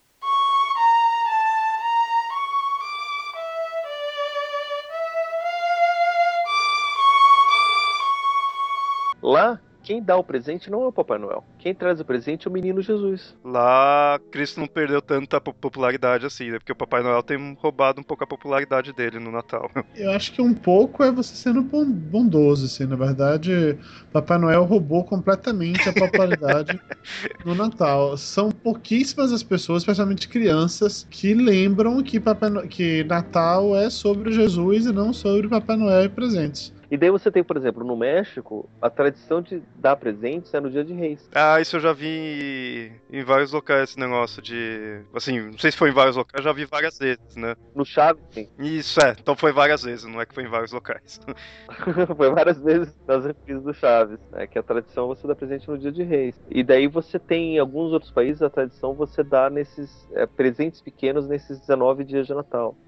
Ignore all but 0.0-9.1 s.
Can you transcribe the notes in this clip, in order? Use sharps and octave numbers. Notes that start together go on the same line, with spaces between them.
C#6
A#5
A5
A#5
C#6
D6
E5
D5
E5
F5
D6
C#6
D6
C#6
C#6